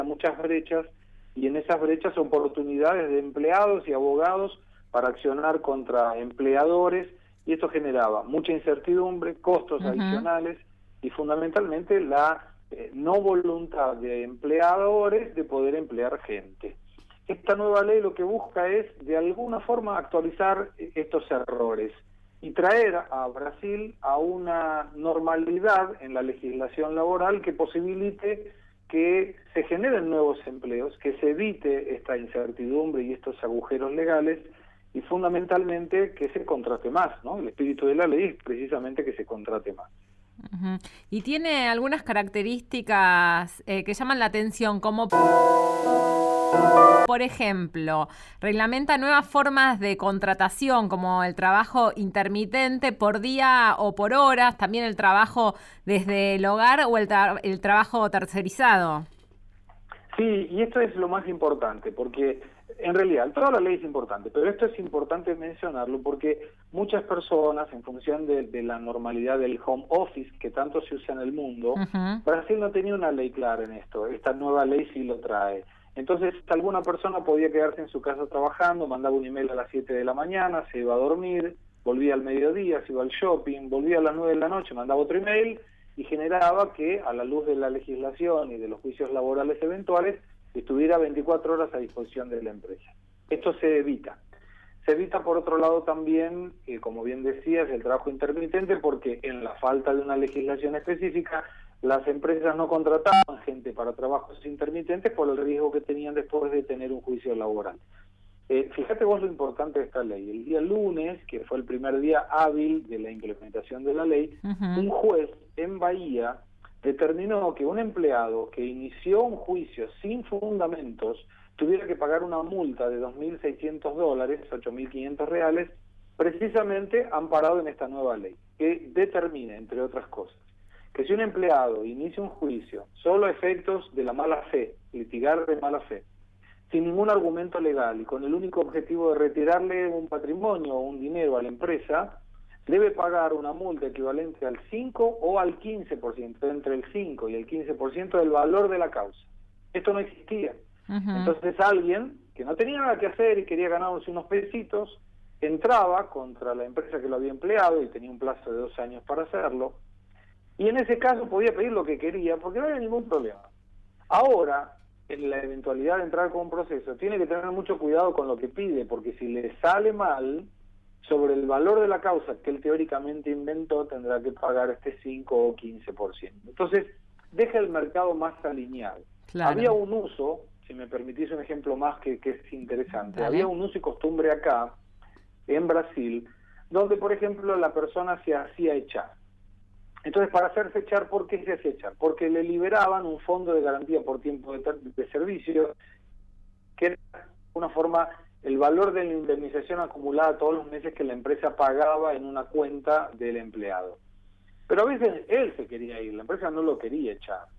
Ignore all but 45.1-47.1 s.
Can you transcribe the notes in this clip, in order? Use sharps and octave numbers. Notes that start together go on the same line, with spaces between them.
F3 B3 E4 B4
B3 E4
F3 B3 E4 B4
D5